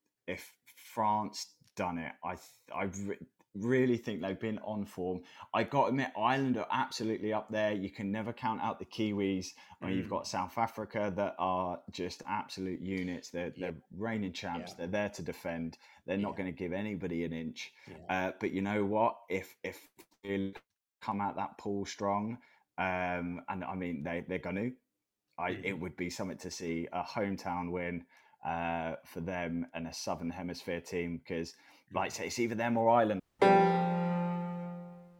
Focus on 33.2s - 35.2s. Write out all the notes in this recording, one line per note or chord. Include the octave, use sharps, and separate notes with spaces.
F3 G3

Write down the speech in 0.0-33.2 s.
if France done it. I I re- really think they've been on form. I got to admit, Ireland are absolutely up there. You can never count out the Kiwis. I mean, mm. you've got South Africa that are just absolute units. They're they're reigning champs. Yeah. They're there to defend. They're not yeah. going to give anybody an inch. Yeah. Uh, but you know what? If if come out that pool strong um, and I mean, they, they're going to. I, it would be something to see a hometown win uh, for them and a Southern Hemisphere team because, like I say, it's either them or Ireland.